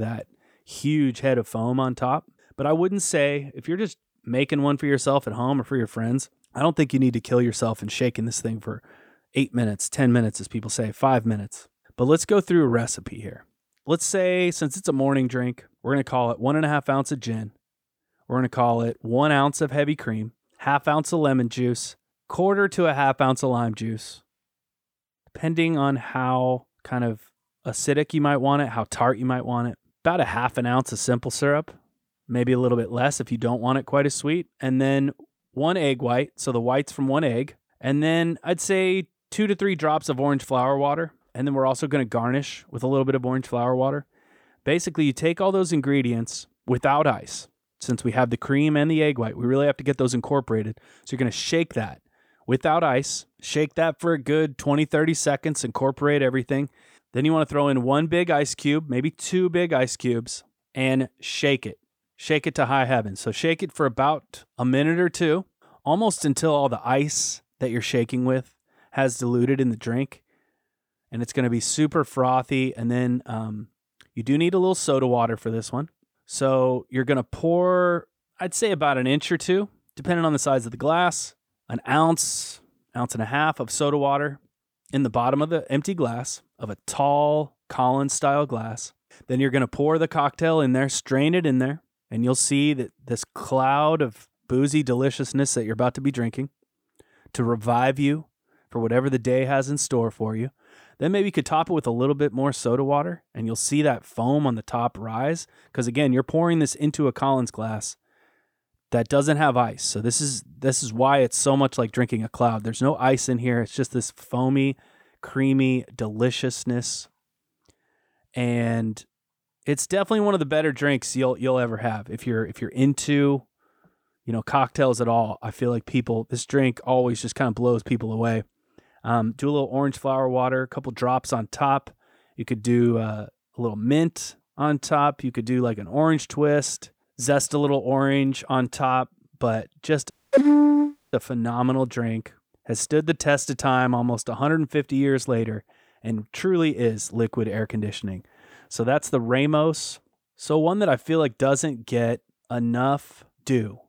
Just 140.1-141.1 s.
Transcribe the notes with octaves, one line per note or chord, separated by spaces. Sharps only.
C#5
C4
D4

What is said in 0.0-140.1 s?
that huge head of foam on top. But I wouldn't say if you're just making one for yourself at home or for your friends, I don't think you need to kill yourself and shaking this thing for eight minutes, 10 minutes, as people say, five minutes. But let's go through a recipe here let's say since it's a morning drink, we're going to call it one and a half ounce of gin. We're going to call it one ounce of heavy cream, half ounce of lemon juice, quarter to a half ounce of lime juice, depending on how kind of acidic you might want it, how tart you might want it. About a half an ounce of simple syrup, maybe a little bit less if you don't want it quite as sweet. And then one egg white, so the whites from one egg. And then I'd say two to three drops of orange flower water. And then we're also going to garnish with a little bit of orange flower water. Basically, you take all those ingredients without ice. Since we have the cream and the egg white, we really have to get those incorporated. So you're going to shake that without ice. Shake that for a good 20, 30 seconds, incorporate everything. Then you want to throw in one big ice cube, maybe two big ice cubes, and shake it. Shake it to high heaven. So shake it for about a minute or two, almost until all the ice that you're shaking with has diluted in the drink and it's going to be super frothy. And then um, you do need a little soda water for this one. So you're going to pour, I'd say about an inch or two, depending on the size of the glass, an ounce, ounce and a half of soda water in the bottom of the empty glass of a tall Collins style glass. Then you're going to pour the cocktail in there, strain it in there, and you'll see that this cloud of boozy deliciousness that you're about to be drinking to revive you for whatever the day has in store for you. Then maybe you could top it with a little bit more soda water and you'll see that foam on the top rise. Because again, you're pouring this into a Collins glass that doesn't have ice. So this is this is why it's so much like drinking a cloud. There's no ice in here. It's just this foamy, creamy deliciousness. And it's definitely one of the better drinks you'll you'll ever have. If you're if you're into, you know, cocktails at all, I feel like people this drink always just kind of blows people away. Um, do a little orange flower water, a couple drops on top. You could do uh, a little mint on top. You could do like an orange twist, zest a little orange on top, but just